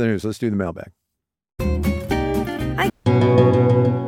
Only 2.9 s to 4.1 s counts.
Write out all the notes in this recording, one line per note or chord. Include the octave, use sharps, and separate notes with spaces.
B2 C#4
B2
B2
B2
B2
B2